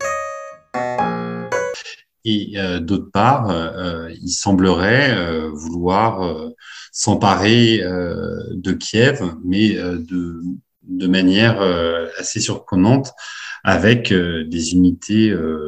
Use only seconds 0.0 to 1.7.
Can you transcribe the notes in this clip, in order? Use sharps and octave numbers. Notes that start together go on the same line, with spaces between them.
C#5 D#5
B2
A#1 G#5
B4 C#5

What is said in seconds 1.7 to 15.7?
Et euh, d'autre part, euh, il semblerait euh, vouloir s'emparer de Kiev, mais de, de manière assez surprenante, avec des unités